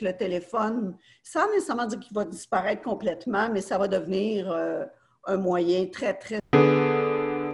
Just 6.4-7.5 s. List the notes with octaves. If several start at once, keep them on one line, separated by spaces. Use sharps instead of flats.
D3 B3 G#4